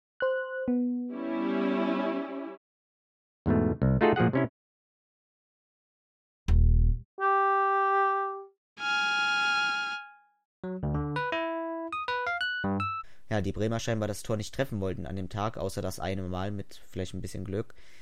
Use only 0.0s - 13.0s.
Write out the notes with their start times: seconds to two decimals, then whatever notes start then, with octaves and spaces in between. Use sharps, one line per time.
0.20 C5 F#6
0.68 B3
1.13 G3 C#4 E4
3.46 E2 G#2 B2 A3
3.82 C2
4.01 A3 D#4 F4 F#4 G#4 A4
4.16 A#2 F3 F#4 G#4 F#5
4.33 C3 C#4 E4
6.48 D#1
7.21 G4
8.81 G#5 F6
10.64 F#3
10.83 D2
10.95 D3
11.16 B4
11.32 E4
11.93 D#6
12.08 B4
12.27 F5
12.41 F#6
12.64 G2
12.80 E6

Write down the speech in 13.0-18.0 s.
ja, die Bremer scheinbar das Tor nicht treffen wollten an dem Tag, außer das eine Mal mit vielleicht ein bisschen Glück.